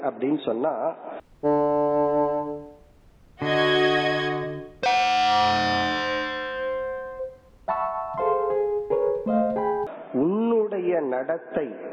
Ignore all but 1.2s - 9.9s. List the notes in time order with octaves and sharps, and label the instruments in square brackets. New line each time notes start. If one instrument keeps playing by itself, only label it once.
[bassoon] D3
[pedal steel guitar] D3 [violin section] F#4 D#5 G#6
[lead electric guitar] C5 F#5
[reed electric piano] E5 F#5 A5 B5 C#6 E6
G#4 A4 C5 F5 C6
G#4
G#4 A#4 B4 C#5
A3 C5 D#5 F5
G#4 G5 G#5 B5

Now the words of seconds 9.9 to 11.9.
உன்னுடைய நடத்தை